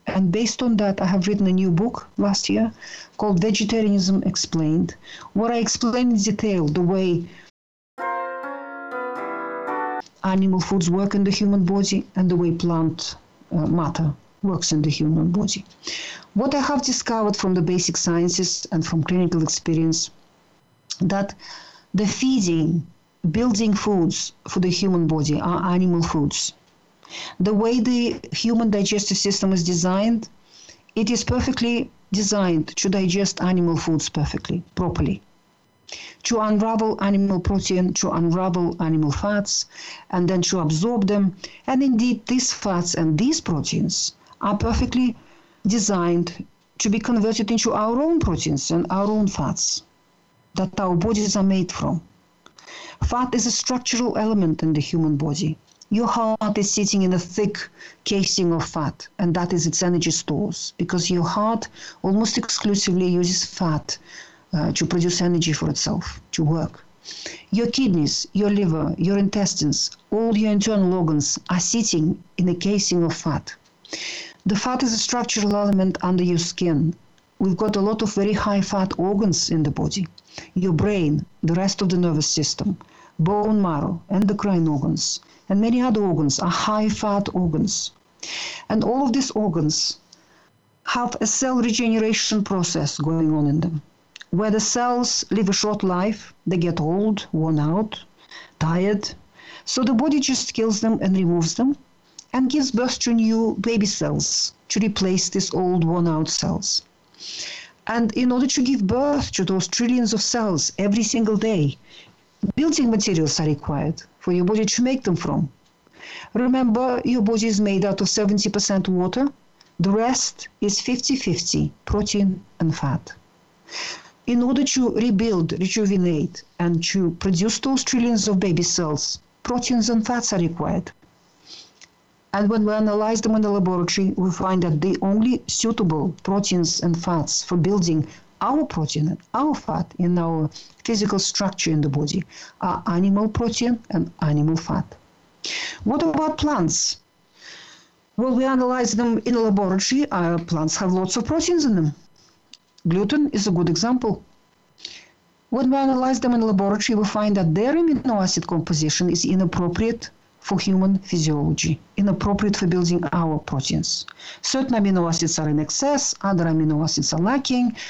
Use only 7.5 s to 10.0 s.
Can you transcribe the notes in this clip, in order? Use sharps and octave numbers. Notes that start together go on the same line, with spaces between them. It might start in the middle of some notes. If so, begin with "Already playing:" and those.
C4 F4 A#4 C5
C#4
B3
E3 G3 E4
D4 F#4 A4